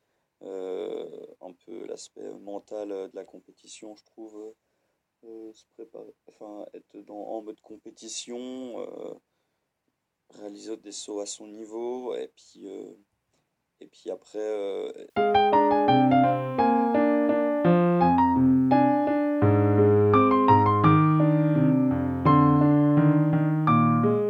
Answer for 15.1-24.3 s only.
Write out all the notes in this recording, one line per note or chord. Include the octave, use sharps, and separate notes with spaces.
G#3 F5
G5
D4 A#5
G#5
C3 G5
F5
C4
A#3 G#5
D4
D4
F3
F2 G#5
A#5
C3
D4 G#5
D4
G#2
G#3
C4 D6
C6
G#2 A#5
C6
D#3 D6
D4
C3
F2
D3 C6
D4
D#3
D#3
A#2 D6
G#3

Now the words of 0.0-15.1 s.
Euh, un peu l'aspect mental de la compétition, je trouve. Euh, se préparer, enfin être dans, en mode compétition, réaliser des sauts à son niveau et puis, euh, et puis après euh,